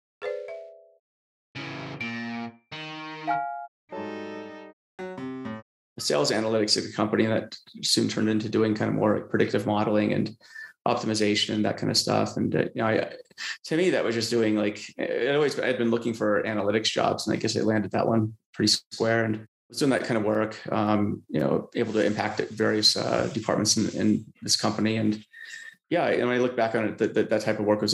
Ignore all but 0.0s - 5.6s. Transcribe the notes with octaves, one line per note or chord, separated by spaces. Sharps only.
G#4 B4 C5 D5
E5
C#3 E3
A#2 D7
D#3
F5 G#5 F6
G#2 F#3 G3 D#4 A4 A5
F#3
C3
A2